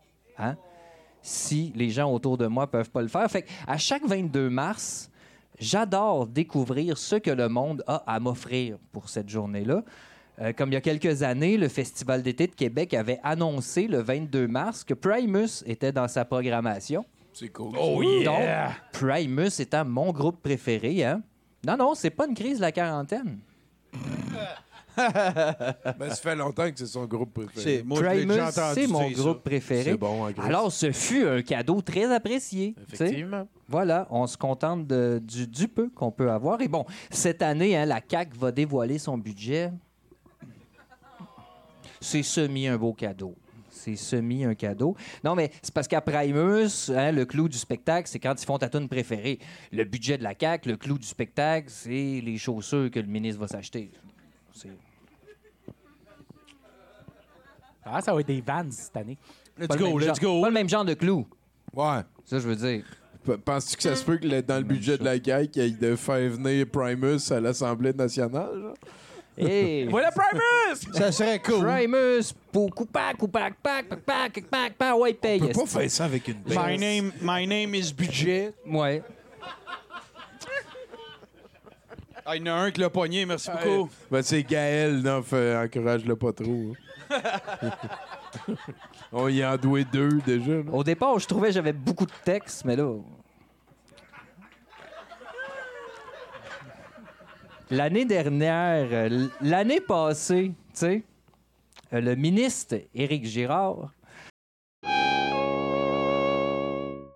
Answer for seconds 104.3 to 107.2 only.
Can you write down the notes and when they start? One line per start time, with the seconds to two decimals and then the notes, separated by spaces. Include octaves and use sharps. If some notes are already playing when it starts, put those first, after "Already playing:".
104.86 C#2 G5 G#5
105.36 C#5